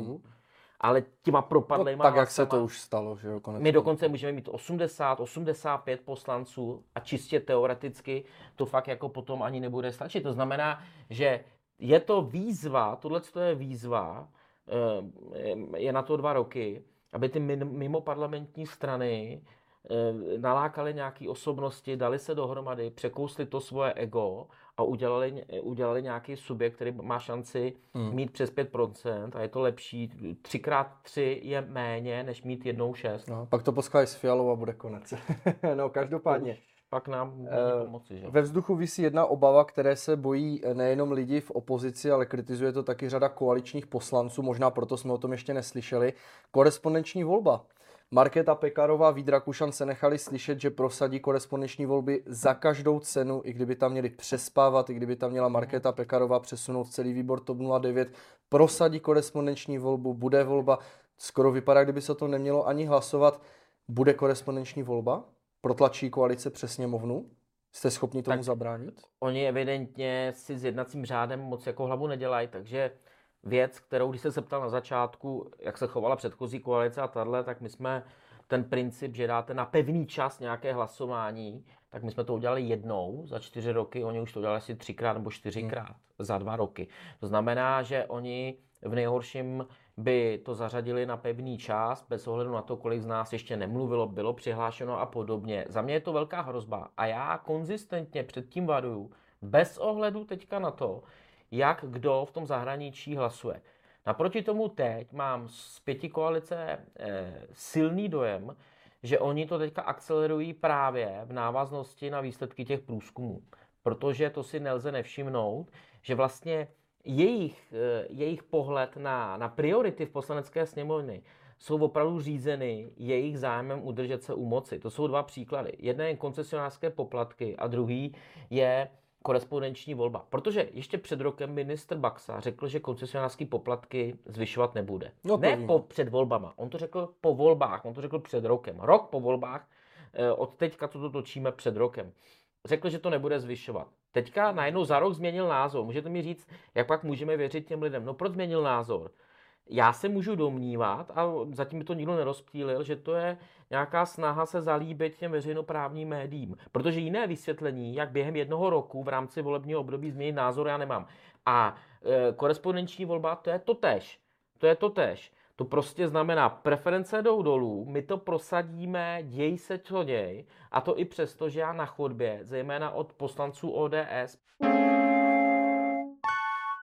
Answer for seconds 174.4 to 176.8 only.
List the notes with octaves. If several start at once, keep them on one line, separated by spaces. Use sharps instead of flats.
A3 C4 C#4 G#4 F5
A5 C#6 F#6